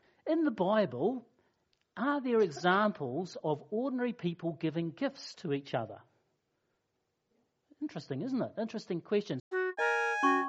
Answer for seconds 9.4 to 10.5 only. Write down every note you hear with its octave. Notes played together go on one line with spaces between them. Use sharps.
F#4
A#4 D#5 G#5
C#4 F#4 C#6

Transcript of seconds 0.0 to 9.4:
In the Bible, are there examples of ordinary people giving gifts to each other? Interesting, isn't it? Interesting question.